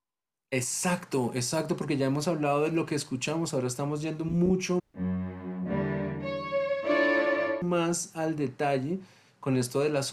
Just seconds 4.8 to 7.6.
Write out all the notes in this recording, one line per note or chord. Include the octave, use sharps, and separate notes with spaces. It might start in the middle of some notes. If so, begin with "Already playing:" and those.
F#2
E2 D3 E3 G3 A#3
C#5
D4 E4 F4 A4 C#5 D5